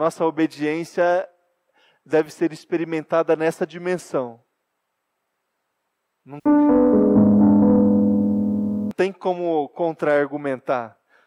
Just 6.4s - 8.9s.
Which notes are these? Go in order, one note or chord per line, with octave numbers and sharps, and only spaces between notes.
D4
B3
G#3
G#2
D4
B3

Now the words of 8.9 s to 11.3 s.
tem como contra-argumentar,